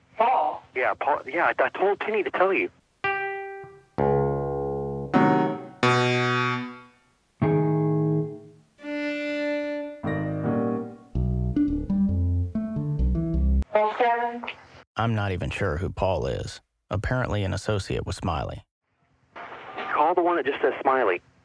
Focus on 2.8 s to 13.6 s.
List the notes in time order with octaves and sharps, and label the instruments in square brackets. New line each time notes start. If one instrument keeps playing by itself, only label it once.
[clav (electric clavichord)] G4
C#2
[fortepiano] A2 C3 D#3 [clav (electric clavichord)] F#3
[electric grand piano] B2
[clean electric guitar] A2 D#3 G#4
[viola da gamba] D4
[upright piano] G#1 D#3 D5 A#6
A#2 G3 A#3 B3 C#4 D#4
[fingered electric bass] B1
D4
D1
G3
F2
A3
D3
B1
E3
C2